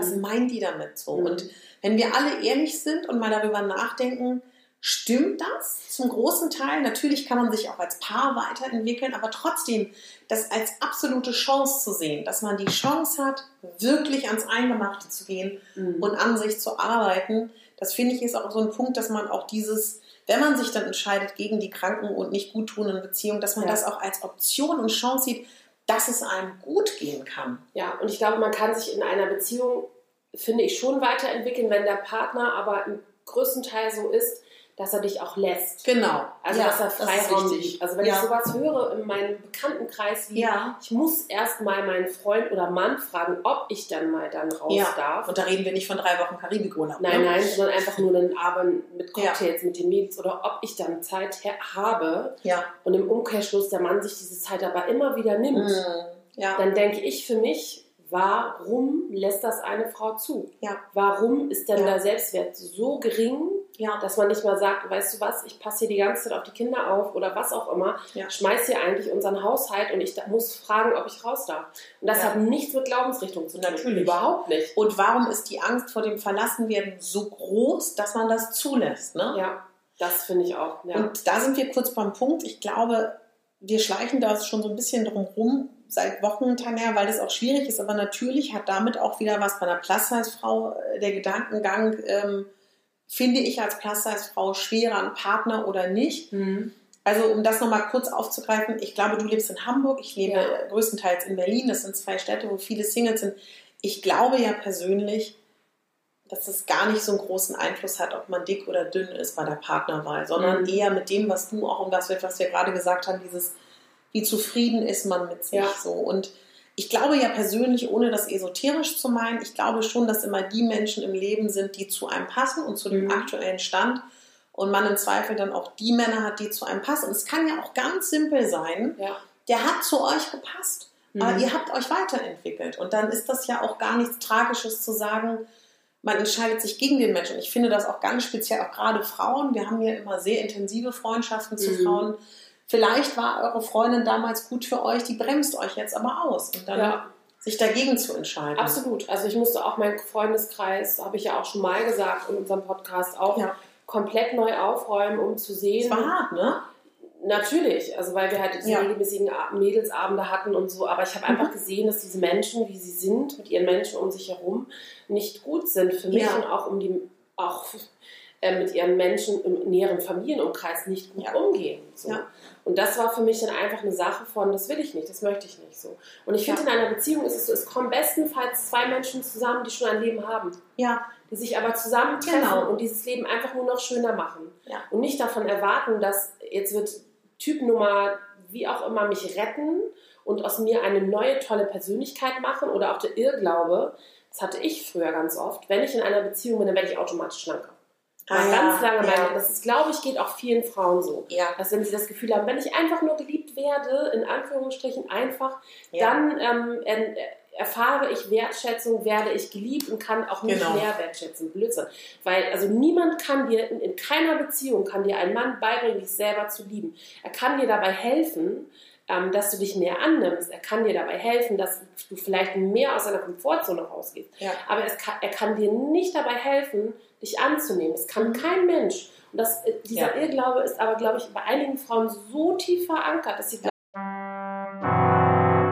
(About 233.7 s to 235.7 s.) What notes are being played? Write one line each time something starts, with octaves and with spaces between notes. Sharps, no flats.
G3
G2 B2 E3 F#3 C4 F#4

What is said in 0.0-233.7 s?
was meint die damit so? Mhm. Und wenn wir alle ehrlich sind und mal darüber nachdenken, stimmt das zum großen Teil? Natürlich kann man sich auch als Paar weiterentwickeln, aber trotzdem das als absolute Chance zu sehen, dass man die Chance hat, wirklich ans Eingemachte zu gehen Mhm. und an sich zu arbeiten, das finde ich ist auch so ein Punkt, dass man auch dieses, wenn man sich dann entscheidet gegen die kranken und nicht guttunenden Beziehungen, dass man Ja. das auch als Option und Chance sieht, dass es einem gut gehen kann. Ja, und ich glaube, man kann sich in einer Beziehung, finde ich, schon weiterentwickeln, wenn der Partner aber im größten Teil so ist, dass er dich auch lässt. Genau. Also, Ja, dass er Freiraum gibt. Also, wenn Ja. ich sowas höre in meinem Bekanntenkreis, wie Ja. ich muss erst mal meinen Freund oder Mann fragen, ob ich dann mal dann raus darf. Und da reden wir nicht von drei Wochen Karibikurlaub. Nein, ne? nein, sondern einfach nur einen Abend mit. Cocktails mit den Mädels oder ob ich dann Zeit habe Ja. und im Umkehrschluss der Mann sich diese Zeit aber immer wieder nimmt, Mhm. Ja. dann denke ich für mich, warum lässt das eine Frau zu? Ja. Warum ist denn Ja. der Selbstwert so gering, Ja. dass man nicht mal sagt, weißt du was, ich passe hier die ganze Zeit auf die Kinder auf oder was auch immer, Ja. schmeiß hier eigentlich unseren Haushalt und ich muss fragen, ob ich raus darf. Und das hat nichts mit Glaubensrichtung zu tun. Natürlich. Überhaupt nicht. Und warum ist die Angst vor dem Verlassenwerden so groß, dass man das zulässt? Ne? Ja, das finde ich auch. Und da sind wir kurz beim Punkt. Ich glaube, wir schleichen da schon so ein bisschen drum rum seit Wochen, Tanja, weil das auch schwierig ist. Aber natürlich hat damit auch wieder was bei einer Plus-Size-Frau äh, der Gedankengang, ähm, finde ich als Plus-Size-Frau schwerer einen Partner oder nicht. Mhm. Also um das nochmal kurz aufzugreifen, ich glaube, du lebst in Hamburg, ich lebe Ja. größtenteils in Berlin. Das sind zwei Städte, wo viele Singles sind. Ich glaube ja persönlich, dass es gar nicht so einen großen Einfluss hat, ob man dick oder dünn ist bei der Partnerwahl, sondern Mhm. eher mit dem, was du auch und das, was wir gerade gesagt haben, dieses, wie zufrieden ist man mit sich Ja. so. Und ich glaube ja persönlich, ohne das esoterisch zu meinen, ich glaube schon, dass immer die Menschen im Leben sind, die zu einem passen und zu dem Mhm. aktuellen Stand und man im Zweifel dann auch die Männer hat, die zu einem passen. Und es kann ja auch ganz simpel sein, Ja. der hat zu euch gepasst. Aber Mhm. ihr habt euch weiterentwickelt. Und dann ist das ja auch gar nichts Tragisches zu sagen, man entscheidet sich gegen den Menschen. Ich finde das auch ganz speziell, auch gerade Frauen. Wir haben hier immer sehr intensive Freundschaften zu Mhm. Frauen. Vielleicht war eure Freundin damals gut für euch, die bremst euch jetzt aber aus. Und dann Ja. sich dagegen zu entscheiden. Absolut. Also ich musste auch meinen Freundeskreis, habe ich ja auch schon mal gesagt in unserem Podcast, auch Ja. komplett neu aufräumen, um zu Es sehen. war hart, ne? Natürlich, also weil wir halt diese Ja. regelmäßigen Mädelsabende hatten und so, aber ich habe einfach gesehen, dass diese Menschen, wie sie sind, mit ihren Menschen um sich herum, nicht gut sind für mich Ja. und auch um die, auch äh, mit ihren Menschen im näheren Familienumkreis nicht gut Ja. umgehen. So. Ja. Und das war für mich dann einfach eine Sache von, das will ich nicht, das möchte ich nicht so. Und ich finde, in einer Beziehung ist es so, es kommen bestenfalls zwei Menschen zusammen, die schon ein Leben haben, Ja, die sich aber zusammentreffen Genau. und dieses Leben einfach nur noch schöner machen ja. und nicht davon erwarten, dass jetzt wird Typ Nummer wie auch immer mich retten und aus mir eine neue tolle Persönlichkeit machen oder auch der Irrglaube, das hatte ich früher ganz oft, wenn ich in einer Beziehung bin, dann werde ich automatisch schlanker. War Ah, ganz ja, lange ja. meine, das ist, glaube ich, geht auch vielen Frauen so. Ja. Dass wenn sie das Gefühl haben, wenn ich einfach nur geliebt werde, in Anführungsstrichen einfach, Ja. dann ähm, er, erfahre ich Wertschätzung, werde ich geliebt und kann auch nicht Genau. mehr wertschätzen. Blödsinn. Weil also niemand kann dir, in, in keiner Beziehung kann dir ein Mann beibringen, dich selber zu lieben. Er kann dir dabei helfen, ähm, dass du dich mehr annimmst. Er kann dir dabei helfen, dass du vielleicht mehr aus deiner Komfortzone rausgehst. Ja. Aber kann, er kann dir nicht dabei helfen, dich anzunehmen. Es kann kein Mensch. Und das, äh, dieser Ja. Irrglaube ist aber, glaube ich, bei einigen Frauen so tief verankert, dass sie Ja.